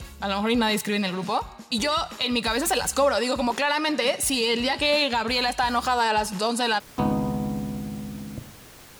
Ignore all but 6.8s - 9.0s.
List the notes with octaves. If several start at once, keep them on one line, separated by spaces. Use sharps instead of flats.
G#1 C#2 B3 D#4